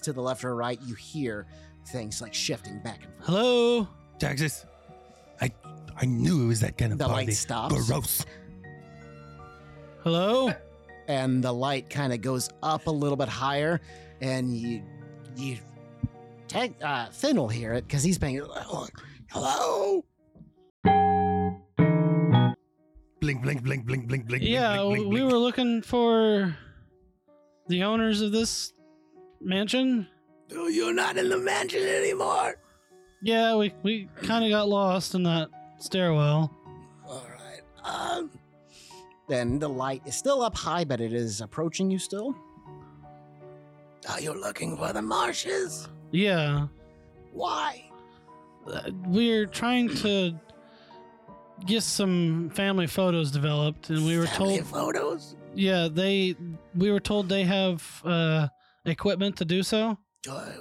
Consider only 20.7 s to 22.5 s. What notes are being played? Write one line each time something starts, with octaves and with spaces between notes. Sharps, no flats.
F#2 G#4 G5
D3 E3 D#4
B2 F#3 B3 D#4 G#5